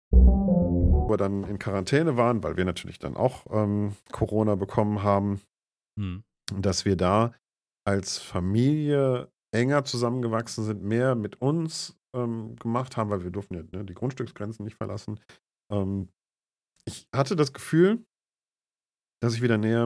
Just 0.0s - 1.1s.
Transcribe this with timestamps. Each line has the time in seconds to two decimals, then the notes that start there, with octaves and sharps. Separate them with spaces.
0.12 B1
0.27 G3
0.48 F3
0.61 F2
0.81 D1
0.93 B2